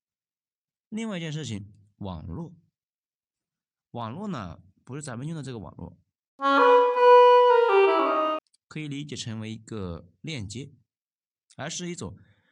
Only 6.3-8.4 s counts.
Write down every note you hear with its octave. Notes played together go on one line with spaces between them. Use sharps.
C#4
B4
B4
A#4
G4
E4
C#4
D#4